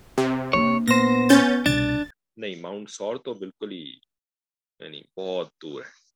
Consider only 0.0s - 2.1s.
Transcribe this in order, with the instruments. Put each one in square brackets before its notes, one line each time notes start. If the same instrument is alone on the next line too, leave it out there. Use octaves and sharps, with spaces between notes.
[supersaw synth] C3
[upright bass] A#3 D4 [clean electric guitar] C#5
[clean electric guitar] A#2 C5 [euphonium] B3 [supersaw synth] A#6
[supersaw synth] C#4 G6 A6
[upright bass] C2 B2 [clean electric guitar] D4 [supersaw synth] A6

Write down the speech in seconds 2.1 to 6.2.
نہیں، ماؤنٹ سور تو بالکل ہی یعنی بہت دور ہے۔